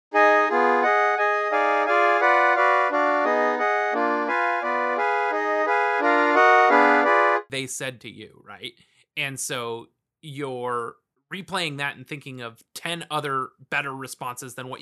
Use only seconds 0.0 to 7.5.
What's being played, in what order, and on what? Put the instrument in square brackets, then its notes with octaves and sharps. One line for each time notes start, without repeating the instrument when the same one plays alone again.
[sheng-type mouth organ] D#4 G#4 D#5 G#5
B3 F4 G#4
G#4 D#5 F#5
G#4 D#5 G#5
D#4 G#4 D5 F5 G#5
F4 G#4 D5 F5 G#5
F4 B4 D5 F#5
F#4 B4 D5 F5
D4 F#4 D5 F5
B3 D#4 G#4 D#5
G#4 D#5 F#5
A#3 D4 F4
F4 B4 F5 G#5
B3 F4 B4 D5
G#4 B4 F5 G#5
D#4 G#4 D#5
G#4 B4 F5 G#5
D4 F4 A#4 F5
F#4 A#4 D#5 F#5
B3 D4 G#4 B4 F5
F4 G#4 B4 D5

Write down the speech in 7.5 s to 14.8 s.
they said to you, right? And so you're replaying that and thinking of 10 other better responses than what